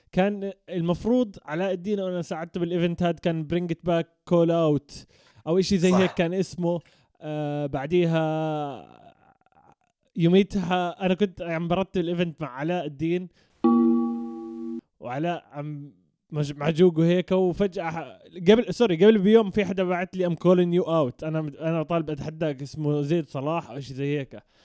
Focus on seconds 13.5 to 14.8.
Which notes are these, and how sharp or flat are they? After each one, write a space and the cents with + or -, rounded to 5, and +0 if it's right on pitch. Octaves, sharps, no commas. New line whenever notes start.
A#3 +30 E4 +25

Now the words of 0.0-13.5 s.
كان المفروض علاء الدين وأنا ساعدته بال event هذا كان bring it back call out أو شيء زي صح. هيك كان اسمه آه بعديها يوميتها أنا كنت عم برتب ال event مع علاء الدين